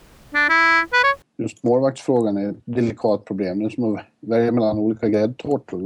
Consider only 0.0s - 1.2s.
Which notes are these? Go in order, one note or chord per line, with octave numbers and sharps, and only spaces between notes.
D4
E4
B4
C#5